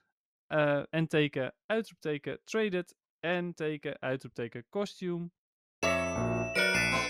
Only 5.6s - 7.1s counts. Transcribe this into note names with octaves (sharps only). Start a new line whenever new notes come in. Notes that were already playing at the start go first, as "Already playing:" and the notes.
F2 A4 C#5 E5 D6 A#6 E7
A#1 A#2 F#4
F#3 A#4 B4 D5 F#6 C#7 D7
A#1 A6 B6 C7 D#7 E7
A3 B3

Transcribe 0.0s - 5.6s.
eh en teken, uitroepteken traded en teken, uitroepteken costume